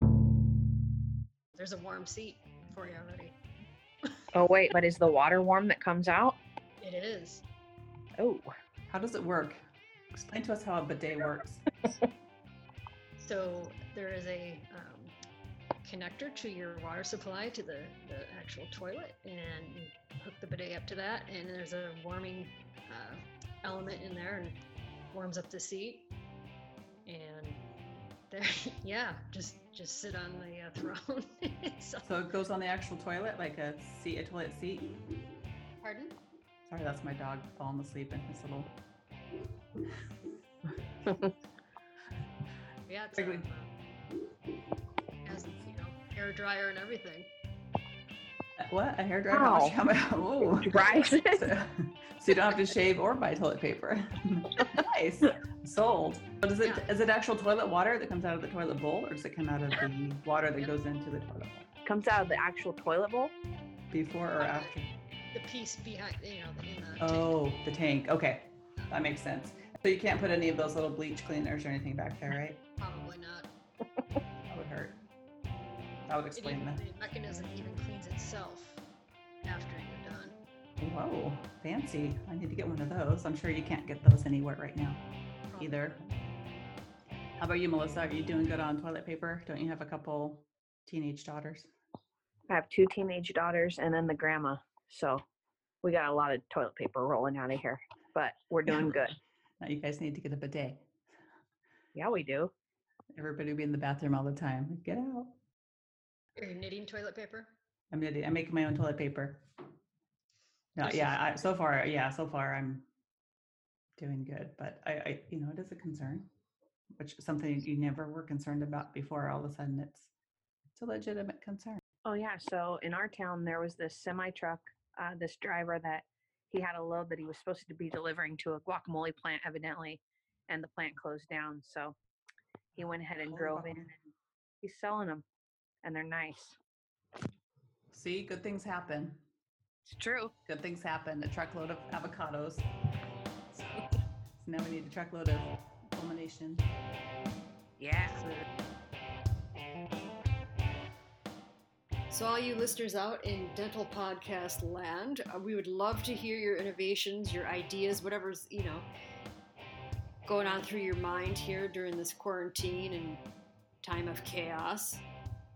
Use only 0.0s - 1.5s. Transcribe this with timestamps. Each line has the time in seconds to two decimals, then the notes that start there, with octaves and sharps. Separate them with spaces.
0.02 C#2 A2